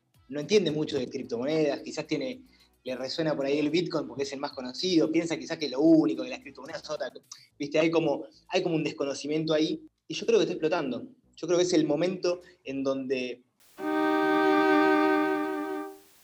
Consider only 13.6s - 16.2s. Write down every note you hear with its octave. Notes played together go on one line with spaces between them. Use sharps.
D#4 G4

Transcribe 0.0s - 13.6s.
no entiende mucho de criptomonedas, quizás tiene, le resuena por ahí el Bitcoin porque es el más conocido, piensa quizás que lo único, que las criptomonedas son otra. Viste, hay como, hay como un desconocimiento ahí, y yo creo que está explotando. Yo creo que es el momento en donde